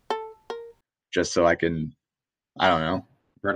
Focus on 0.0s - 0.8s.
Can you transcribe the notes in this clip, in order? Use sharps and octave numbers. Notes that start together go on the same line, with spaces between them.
A4
A#4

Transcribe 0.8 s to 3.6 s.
just so I can, I don't know, burn